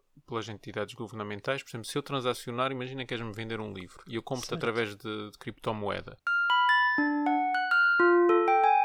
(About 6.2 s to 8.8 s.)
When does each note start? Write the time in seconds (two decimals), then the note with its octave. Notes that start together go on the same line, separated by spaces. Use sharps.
6.27 F6
6.50 B5
6.69 A6
6.98 D4
7.26 F#5
7.55 F#6
7.71 F6
8.00 F4
8.29 A4
8.48 G5
8.64 G#5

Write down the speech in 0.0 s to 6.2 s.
pelas entidades governamentais. Por exemplo, se eu transacionar, imagina que queres-me vender um livro e eu compro através de, de criptomoeda.